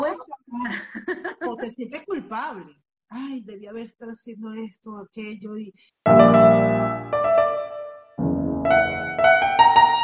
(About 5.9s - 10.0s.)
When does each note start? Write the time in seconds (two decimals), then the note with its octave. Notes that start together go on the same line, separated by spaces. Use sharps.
6.06 A#1 A#2 G3 E5
6.19 D5
6.34 E5
7.13 D5
7.24 E5
7.38 D5
8.18 F#1 E2 C#3
8.65 E5
8.70 F#5
9.19 E5
9.24 F#5
9.42 G5
9.59 A#5
9.76 A#5